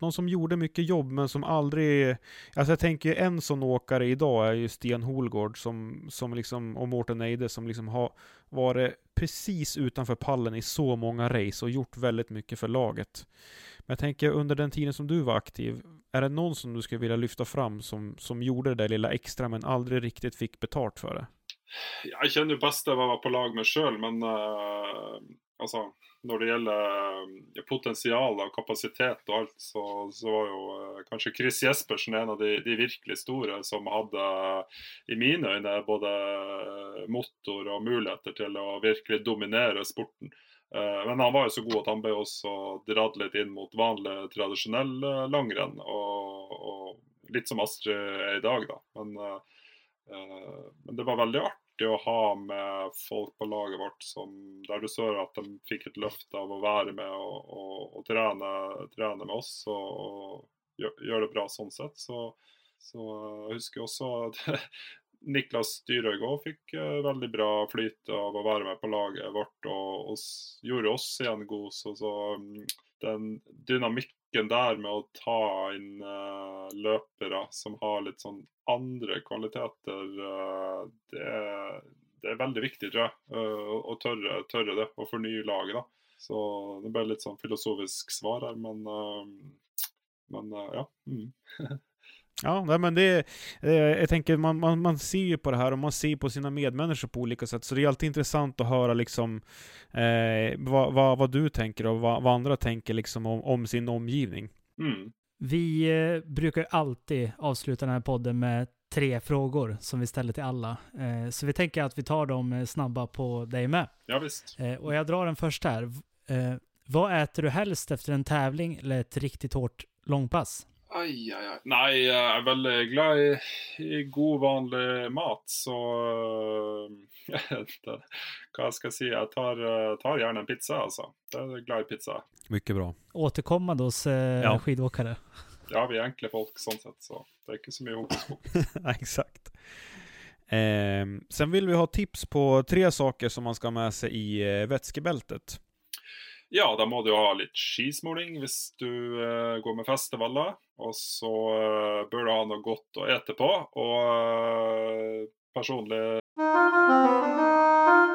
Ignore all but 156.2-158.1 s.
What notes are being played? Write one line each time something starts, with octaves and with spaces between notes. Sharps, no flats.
D#4
F4
F4
C4
B3
D4
D#4
F4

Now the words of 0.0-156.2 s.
Någon som gjorde mycket jobb men som aldrig... Alltså jag tänker en sån åkare idag är ju Sten Holgård som, som liksom, och Mårten Eide som liksom har varit precis utanför pallen i så många race och gjort väldigt mycket för laget. Men jag tänker under den tiden som du var aktiv, är det någon som du skulle vilja lyfta fram som, som gjorde det där lilla extra men aldrig riktigt fick betalt för det? Jag känner bäst best å på lag med själv men uh, altså, når det gjelder potential potensial og kapasitet og alt, så, så var jo kanske kanskje Chris Jespersen en av de, de, virkelig store som hadde, eh, i mine øyne, både motor og muligheter til å virkelig dominere sporten. Men han var jo så god at han ble også dratt litt inn mot vanlig, tradisjonell langrenn. Og, og litt som Astrid er i dag, da. Men men det var veldig artig å ha med folk på laget vårt som, der du så at de fikk et löfte av å være med og, og, og trene, trene, med oss og, og gjøre det bra sånn sett. Så, så eh, jeg husker også at Niklas Dyrhaug òg fikk eh, veldig bra flyt av å være med på laget vårt og, gjorde oss igjen gode. Så, så mm, den dynamikken der med å ta inn uh, eh, løpere som har litt sånn andre kvaliteter, uh, det, det, er veldig viktig, tror jeg. Uh, eh, å tørre, tørre, det, og fornye laget. da. Så det ble litt sånn filosofisk svar her, men, men ja. Mm. Ja, men det, eh, jag tänker man, man, man ser ju på det här och man ser på sina medmänniskor på olika sätt. Så det är alltid intressant att höra liksom eh, vad, vad, vad, du tänker och vad, vad andra tänker liksom om, om sin omgivning. Mm. Vi eh, brukar alltid avsluta den här podden med tre frågor som vi ställer till alla. Eh, så vi tänker att vi tar dem eh, snabba på dig med. Ja, visst. Eh, och jag drar den första här. Eh, vad äter du helst efter en tävling eller ett riktigt hårt långpass? Ai, ai, ai. Nei, jeg er veldig glad i, i god, vanlig mat, så det, Hva skal jeg si? Jeg tar, tar, gjerne en pizza, altså. Jeg er glad i pizza. Mycket bra. Återkommande hos eh, ja. skidåkare. Ja, vi er enkle folk sånn sett, så det er ikke så mye hokus pokus. Exakt. Eh, sen vill vi ha tips på tre saker som man ska ha med sig i eh, vätskebältet. Ja, da må du ha litt skismurning hvis du uh, går med festivaler. Og så uh, bør du ha noe godt å ete på. Og uh, personlig